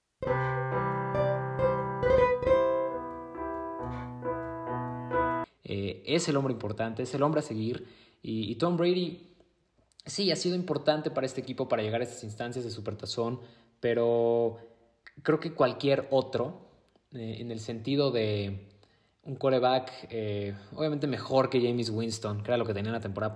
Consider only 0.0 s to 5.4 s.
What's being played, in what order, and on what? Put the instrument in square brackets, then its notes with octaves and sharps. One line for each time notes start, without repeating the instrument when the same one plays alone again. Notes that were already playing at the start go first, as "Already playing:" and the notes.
[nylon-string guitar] C5
[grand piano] C3 [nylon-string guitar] B4
[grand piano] E3 G3
[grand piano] C3 [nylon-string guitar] D5
[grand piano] E3 G3 [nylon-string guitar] C5
[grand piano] B3 [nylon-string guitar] B4
[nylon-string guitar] C5
B4
B4
[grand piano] E4 G4 [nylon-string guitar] C5
[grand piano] B3
E4 G4
B2
B3 E4 B4
B2
B3 E4 B4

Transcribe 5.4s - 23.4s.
eh, es el hombre importante, es el hombre a seguir. Y, Tom Brady, sí, ha sido importante para este equipo para llegar a estas instancias de supertazón, pero creo que cualquier otro, eh, en el sentido de un coreback, eh, obviamente mejor que James Winston, que era lo que tenía la temporada